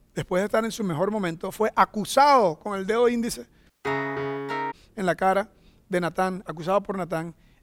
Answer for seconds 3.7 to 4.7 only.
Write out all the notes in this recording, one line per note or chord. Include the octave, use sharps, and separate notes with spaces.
C#3 G#4 B4 E5 A#5
C#3
D#4 A#4 E5 A#5